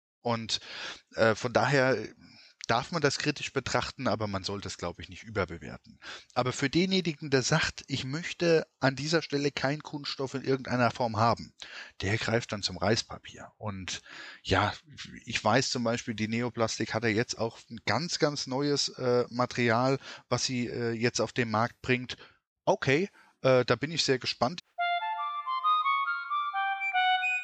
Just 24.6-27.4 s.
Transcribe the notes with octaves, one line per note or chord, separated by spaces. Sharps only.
F5
A5
D6
C6
D#6
C#6
F6
D6
G5
D7
F#5
D#7